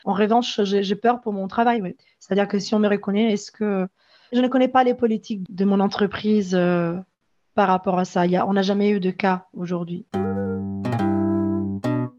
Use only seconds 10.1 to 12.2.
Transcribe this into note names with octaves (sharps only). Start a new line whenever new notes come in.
G2 F#4
A#4
B4
A#4
B2
A#2
G2 E4
B2 D4